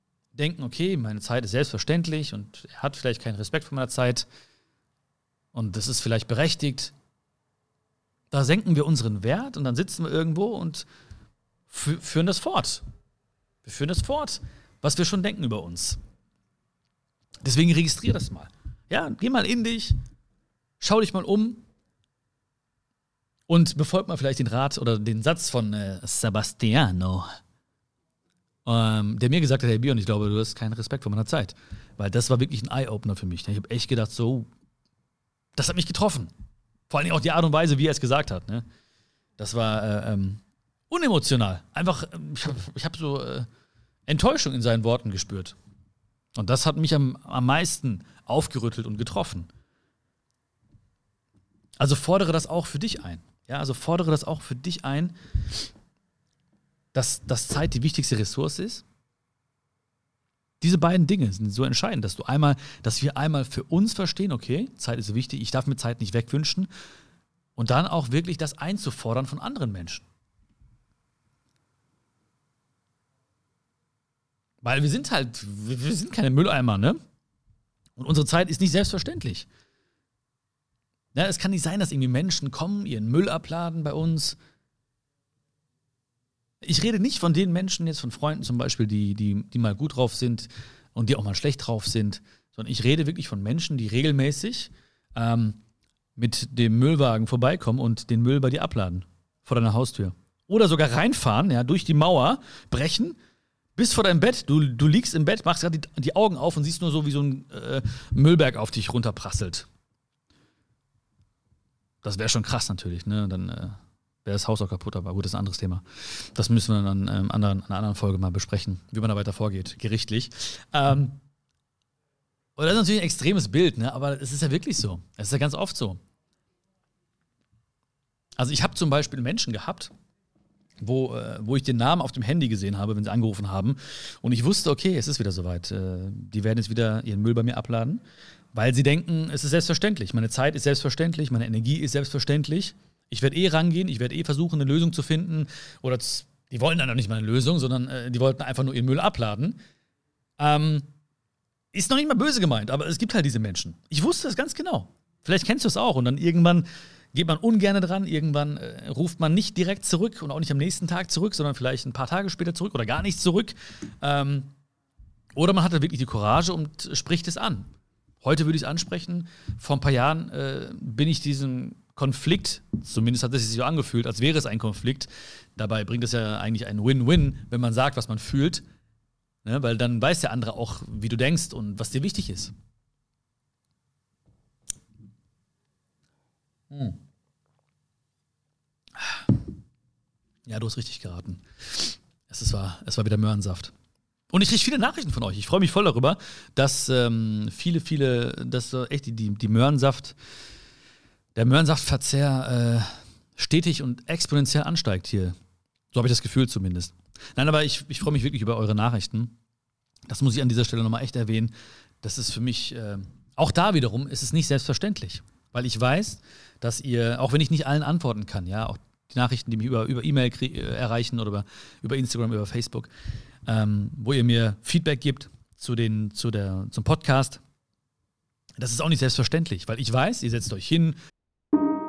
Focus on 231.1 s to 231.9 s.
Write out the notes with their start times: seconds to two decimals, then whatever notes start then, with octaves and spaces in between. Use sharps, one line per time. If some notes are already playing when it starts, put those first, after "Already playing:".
231.53 D#4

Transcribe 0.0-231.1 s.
denken, okay, meine Zeit ist selbstverständlich und er hat vielleicht keinen Respekt vor meiner Zeit und das ist vielleicht berechtigt, da senken wir unseren Wert und dann sitzen wir irgendwo und führen das fort. Wir führen das fort, was wir schon denken über uns. Deswegen registriere das mal. Ja, geh mal in dich, schau dich mal um und befolgt mal vielleicht den Rat oder den Satz von äh, Sebastiano ähm, der mir gesagt hat, hey Björn, ich glaube, du hast keinen Respekt vor meiner Zeit. Weil das war wirklich ein Eye-Opener für mich. Ich habe echt gedacht, so, das hat mich getroffen. Vor allem auch die Art und Weise, wie er es gesagt hat. Ne? Das war äh, ähm, unemotional. Einfach, ähm, ich habe hab so äh, Enttäuschung in seinen Worten gespürt. Und das hat mich am, am meisten aufgerüttelt und getroffen. Also fordere das auch für dich ein. Ja, also fordere das auch für dich ein, dass, dass Zeit die wichtigste Ressource ist? Diese beiden Dinge sind so entscheidend, dass du einmal, dass wir einmal für uns verstehen, okay, Zeit ist wichtig, ich darf mir Zeit nicht wegwünschen. Und dann auch wirklich das einzufordern von anderen Menschen. Weil wir sind halt, wir sind keine Mülleimer, ne? Und unsere Zeit ist nicht selbstverständlich. Ja, es kann nicht sein, dass irgendwie Menschen kommen, ihren Müll abladen bei uns. Ich rede nicht von den Menschen jetzt von Freunden zum Beispiel, die, die, die mal gut drauf sind und die auch mal schlecht drauf sind, sondern ich rede wirklich von Menschen, die regelmäßig ähm, mit dem Müllwagen vorbeikommen und den Müll bei dir abladen vor deiner Haustür. Oder sogar reinfahren, ja, durch die Mauer, brechen, bis vor deinem Bett. Du, du liegst im Bett, machst gerade die, die, Augen auf und siehst nur so, wie so ein äh, Müllberg auf dich runterprasselt. Das wäre schon krass natürlich, ne? Dann äh, wäre das Haus auch kaputt, aber gut, das ist ein anderes Thema. Das müssen wir dann ähm, anderen, in einer anderen Folge mal besprechen, wie man da weiter vorgeht, gerichtlich. Ähm, und das ist natürlich ein extremes Bild, ne? aber es ist ja wirklich so. Es ist ja ganz oft so. Also ich habe zum Beispiel Menschen gehabt, wo, äh, wo ich den Namen auf dem Handy gesehen habe, wenn sie angerufen haben. Und ich wusste, okay, es ist wieder soweit. Äh, die werden jetzt wieder ihren Müll bei mir abladen, weil sie denken, es ist selbstverständlich. Meine Zeit ist selbstverständlich, meine Energie ist selbstverständlich. Ich werde eh rangehen, ich werde eh versuchen, eine Lösung zu finden. Oder die wollen dann noch nicht mal eine Lösung, sondern äh, die wollten einfach nur ihren Müll abladen. Ähm, ist noch nicht mal böse gemeint, aber es gibt halt diese Menschen. Ich wusste es ganz genau. Vielleicht kennst du es auch. Und dann irgendwann geht man ungern dran. Irgendwann äh, ruft man nicht direkt zurück und auch nicht am nächsten Tag zurück, sondern vielleicht ein paar Tage später zurück oder gar nicht zurück. Ähm, oder man hat da wirklich die Courage und spricht es an. Heute würde ich es ansprechen. Vor ein paar Jahren äh, bin ich diesem Konflikt, zumindest hat es sich so angefühlt, als wäre es ein Konflikt. Dabei bringt es ja eigentlich ein Win-Win, wenn man sagt, was man fühlt. Ne? Weil dann weiß der andere auch, wie du denkst und was dir wichtig ist. Hm. Ja, du hast richtig geraten. Es war, es war wieder Möhrensaft. Und ich kriege viele Nachrichten von euch. Ich freue mich voll darüber, dass ähm, viele, viele, dass äh, echt die, die, die Möhrensaft, der Möhrensaftverzehr äh, stetig und exponentiell ansteigt hier. So habe ich das Gefühl zumindest. Nein, aber ich, ich freue mich wirklich über eure Nachrichten. Das muss ich an dieser Stelle nochmal echt erwähnen. Das ist für mich, äh, auch da wiederum, ist es nicht selbstverständlich. Weil ich weiß, dass ihr, auch wenn ich nicht allen antworten kann, ja, auch die Nachrichten, die mich über, über E-Mail äh, erreichen oder über, über Instagram, über Facebook, ähm, wo ihr mir Feedback gibt zu den, zu der, zum Podcast. Das ist auch nicht selbstverständlich, weil ich weiß, ihr setzt euch hin,